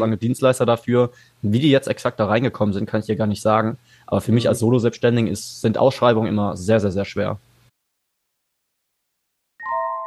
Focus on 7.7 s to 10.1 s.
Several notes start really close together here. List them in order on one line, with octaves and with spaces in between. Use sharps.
A#6 A5 C6 A#5 E5